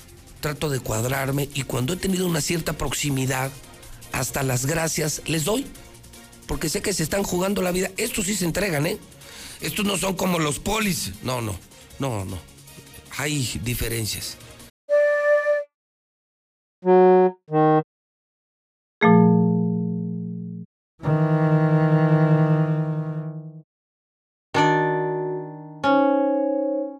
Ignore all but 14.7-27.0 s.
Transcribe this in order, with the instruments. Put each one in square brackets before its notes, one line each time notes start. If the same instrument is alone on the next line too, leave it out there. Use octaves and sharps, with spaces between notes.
[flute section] D5
[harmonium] F#3
D#3
[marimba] A#2 F3 A3 G#4
[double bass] D#3 E3
[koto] D#3 D4 D5 [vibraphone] F#4
[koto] C#4 [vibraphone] D#4 C5 C#5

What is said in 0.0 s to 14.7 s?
trato de cuadrarme y cuando he tenido una cierta proximidad, hasta las gracias les doy. Porque sé que se están jugando la vida. Estos sí se entregan, ¿eh? Estos no son como los polis. No, no, no, no. Hay diferencias.